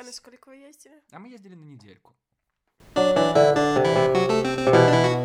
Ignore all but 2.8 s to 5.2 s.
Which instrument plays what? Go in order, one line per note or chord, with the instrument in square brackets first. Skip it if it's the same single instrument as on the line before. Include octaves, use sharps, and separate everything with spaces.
[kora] F#3 [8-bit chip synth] D4 D5
[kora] E3 [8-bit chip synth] D4 D5
[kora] D3 [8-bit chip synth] E4 E5
[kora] D3 [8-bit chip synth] D4 D5
[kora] C3
[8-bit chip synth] E3 E4
[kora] C3
[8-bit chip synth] F#3 F#4
A3 A4
C4
C4
[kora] C3
[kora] B2 [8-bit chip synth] E3 E4
[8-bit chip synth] D4
E3 E4
F#4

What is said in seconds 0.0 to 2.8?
А на сколько вы ездили? А мы ездили на недельку.